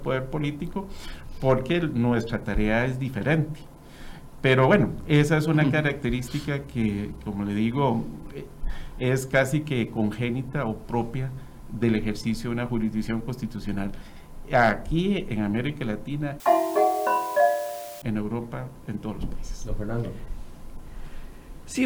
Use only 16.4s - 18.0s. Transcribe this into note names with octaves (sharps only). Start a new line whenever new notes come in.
E4 F#4 E5 F5 A5 C6
G#4 D#5 F#5
C5 B5 C6
D5 F5